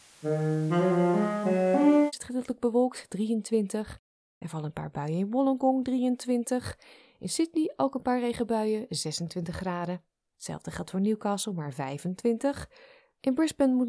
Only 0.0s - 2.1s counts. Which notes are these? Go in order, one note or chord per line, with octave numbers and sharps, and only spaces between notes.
D#3
F3
F#3
F3
G#3
F#3
D4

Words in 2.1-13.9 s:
het gedeeltelijk bewolkt, 23. Er vallen een paar buien in Wollongong, 23. In Sydney ook een paar regenbuien, 26 graden. Hetzelfde geldt voor Newcastle, maar 25. In Brisbane moet